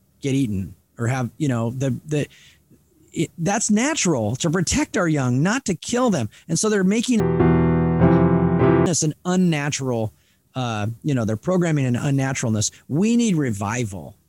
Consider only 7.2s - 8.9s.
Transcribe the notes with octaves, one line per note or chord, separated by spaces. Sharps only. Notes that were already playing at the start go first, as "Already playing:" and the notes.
Already playing: E2 B2 G4
E2 B2
F2 C3 E3
F2 C3 E3 G4